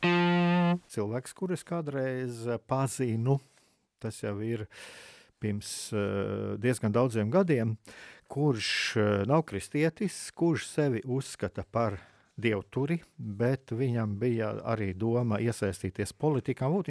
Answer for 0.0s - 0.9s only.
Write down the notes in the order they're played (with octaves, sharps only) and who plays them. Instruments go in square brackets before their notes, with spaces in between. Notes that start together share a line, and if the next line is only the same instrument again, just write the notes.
[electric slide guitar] F3